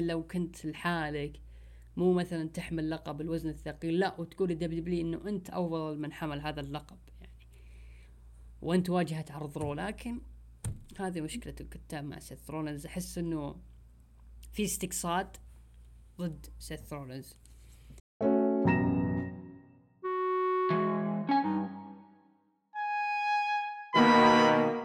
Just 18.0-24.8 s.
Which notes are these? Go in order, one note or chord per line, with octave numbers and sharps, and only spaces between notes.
A3 C#4 F#4
A1 F#2 B2 A#5 A#6 E7
F#4
E3 G#3
C#4 G#5
G2 D#4
G#5
B2 D#3 A#3 B5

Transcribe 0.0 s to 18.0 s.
لو كنت لحالك. مو مثلا تحمل لقب الوزن الثقيل لا وتقول ل WWE إنه أنت أفضل من حمل هذا اللقب يعني. وأنت واجهة عرض Raw لكن هذه مشكلة الكتاب مع سيث رولنز أحس إنه في استقصاد ضد سيث رولنز